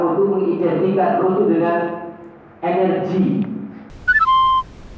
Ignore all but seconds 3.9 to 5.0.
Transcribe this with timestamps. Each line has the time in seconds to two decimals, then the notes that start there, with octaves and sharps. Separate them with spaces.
4.08 F#6
4.14 A6
4.20 E6
4.26 C6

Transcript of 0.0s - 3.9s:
ruh itu mengidentikan ruh itu dengan energi.